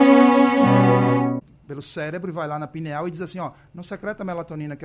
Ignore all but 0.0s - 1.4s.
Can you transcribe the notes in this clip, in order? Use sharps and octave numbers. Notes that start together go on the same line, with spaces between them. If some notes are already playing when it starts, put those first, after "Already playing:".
Already playing: B3 C#4
B2 G3 B3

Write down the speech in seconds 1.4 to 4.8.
pelo cérebro e vai lá na pineal e diz assim, ó, não secreta melatonina, que